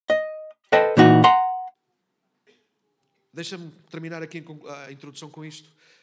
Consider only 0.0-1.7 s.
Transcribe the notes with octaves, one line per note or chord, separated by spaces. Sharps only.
D#5
A4 B4 C5 D#5 G5 A5
A#2 E3 D#4 F#4
F#5 A#5 C6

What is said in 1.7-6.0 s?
Deixa-me terminar aqui a introdução com isto.